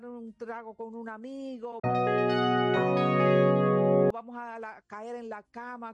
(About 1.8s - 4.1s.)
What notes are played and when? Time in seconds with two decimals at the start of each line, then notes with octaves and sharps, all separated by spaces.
1.83 B2 F#3 B3 D#5
1.94 D#5
2.06 G#4
2.18 D#5
2.29 F#5
2.73 C#3 F#3 B3 D#5
2.96 C#5
3.19 G#4
3.30 G#4